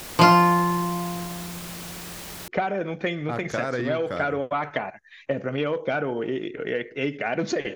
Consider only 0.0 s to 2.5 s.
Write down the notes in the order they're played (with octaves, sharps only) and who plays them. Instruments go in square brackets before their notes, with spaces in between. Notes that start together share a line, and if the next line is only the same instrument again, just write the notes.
[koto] F3 F4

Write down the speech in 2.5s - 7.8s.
Cara não tem, não tem sexo. Não é o cara ou a cara. É, pra mim é o cara ou ei, cara, não sei.